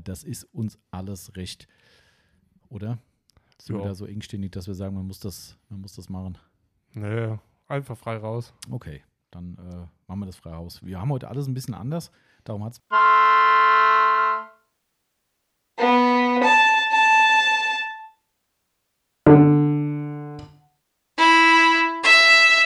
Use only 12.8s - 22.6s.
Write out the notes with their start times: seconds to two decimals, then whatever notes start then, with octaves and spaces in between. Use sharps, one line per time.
12.93 A3 C6 F6
15.79 B3
16.43 A5
16.91 A5
19.26 D3
21.18 E4
22.04 E5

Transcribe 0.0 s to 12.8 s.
das ist uns alles recht. Oder? Sind ja. wir da so engständig, dass wir sagen, man muss das, man muss das machen? Nee, einfach frei raus. Okay, dann äh, machen wir das frei raus. Wir haben heute alles ein bisschen anders. Darum hat es